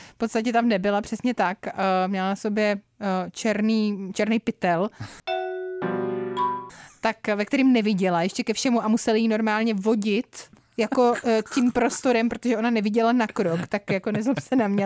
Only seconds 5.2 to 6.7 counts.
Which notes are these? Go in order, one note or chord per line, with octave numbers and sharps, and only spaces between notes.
F#4 E5 F#5
B2 F3 G3
B5 C#6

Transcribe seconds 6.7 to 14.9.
tak ve kterým neviděla ještě ke všemu a museli ji normálně vodit jako eh, tím prostorem, protože ona neviděla na krok, tak jako nezlob se na mě,